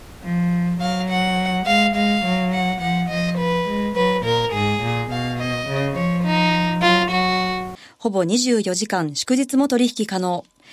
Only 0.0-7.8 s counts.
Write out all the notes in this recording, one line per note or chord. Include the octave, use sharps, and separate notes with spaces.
F3
F#3 F5
F#5
G#3 F5
G#3 F5
F#3
F#5
F3 F#5
F3 D#5
B4
G#3
F#3 B4
A#2 A#4
G#2 G#4
A#2
B2 F5
D#5
C#3
F3 C#5
D#4
F#3 F4
F#3 F#4